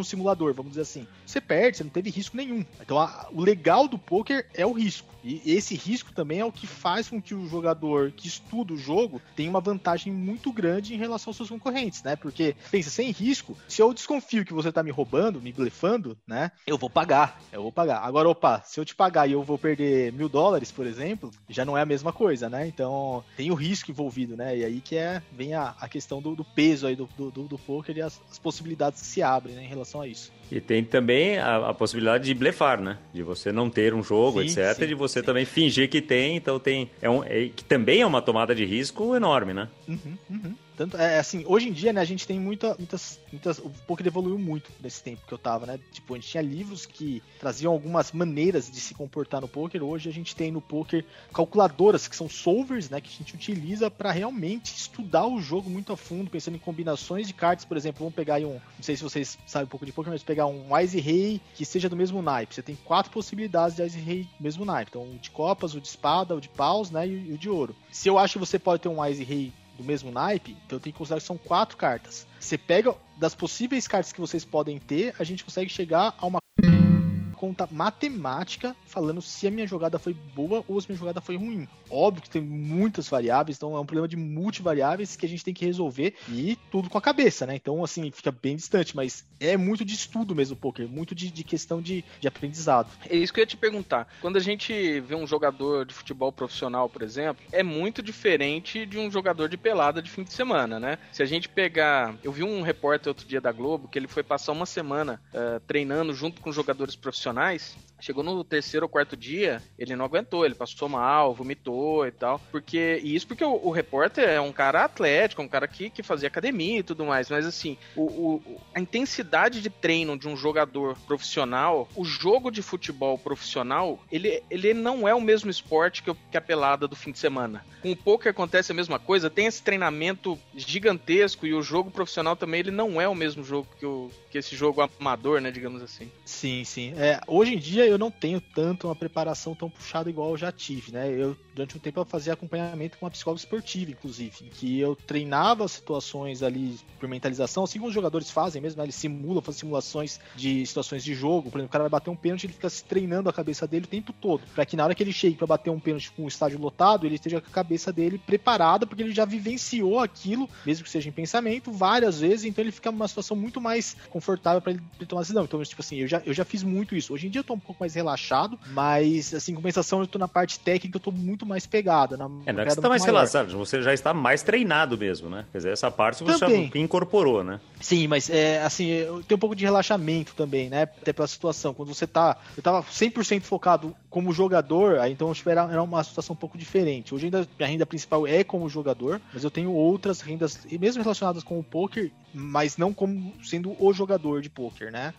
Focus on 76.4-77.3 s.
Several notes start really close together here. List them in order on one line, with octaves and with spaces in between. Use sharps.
G#3 F3 E3 G2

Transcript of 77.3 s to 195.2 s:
conta matemática falando se a minha jogada foi boa ou se a minha jogada foi ruim. Óbvio que tem muitas variáveis, então é um problema de multivariáveis que a gente tem que resolver e tudo com a cabeça, né? Então, assim, fica bem distante, mas é muito de estudo mesmo o poker, muito de, de questão de, de aprendizado. É isso que eu ia te perguntar. Quando a gente vê um jogador de futebol profissional, por exemplo, é muito diferente de um jogador de pelada de fim de semana, né? Se a gente pegar. Eu vi um repórter outro dia da Globo que ele foi passar uma semana uh, treinando junto com jogadores profissionais Chegou no terceiro ou quarto dia, ele não aguentou, ele passou mal, vomitou e tal. Porque, e isso porque o, o repórter é um cara atlético, um cara que, que fazia academia e tudo mais. Mas assim, o, o, a intensidade de treino de um jogador profissional, o jogo de futebol profissional, ele, ele não é o mesmo esporte que, que a pelada do fim de semana. Com o poker acontece a mesma coisa, tem esse treinamento gigantesco e o jogo profissional também, ele não é o mesmo jogo que, o, que esse jogo amador, né, digamos assim. Sim, sim. É, hoje em dia eu não tenho tanto uma preparação tão puxada igual eu já tive, né? Eu, durante um tempo, eu fazia acompanhamento com uma psicóloga esportiva, inclusive, que eu treinava situações ali por mentalização, assim como os jogadores fazem mesmo, né? Eles simulam, fazem simulações de situações de jogo. Por exemplo, o cara vai bater um pênalti, ele fica se treinando a cabeça dele o tempo todo, para que na hora que ele chegue para bater um pênalti com o estádio lotado, ele esteja com a cabeça dele preparada, porque ele já vivenciou aquilo, mesmo que seja em pensamento, várias vezes, então ele fica numa situação muito mais confortável para ele tomar decisão. Então, tipo assim, eu já, eu já fiz muito isso. Hoje em dia eu tô um pouco mais relaxado, mas assim, compensação, eu tô na parte técnica, eu tô muito mais pegada. Na, é, não é que você tá mais maior. relaxado, você já está mais treinado mesmo, né? Quer dizer, essa parte você também. já incorporou, né? Sim, mas é assim, eu tenho um pouco de relaxamento também, né? Até pela situação. Quando você tá. Eu tava 100% focado como jogador, aí então tipo, era, era uma situação um pouco diferente. Hoje ainda minha renda principal é como jogador, mas eu tenho outras rendas, mesmo relacionadas com o poker, mas não como sendo o jogador de poker, né?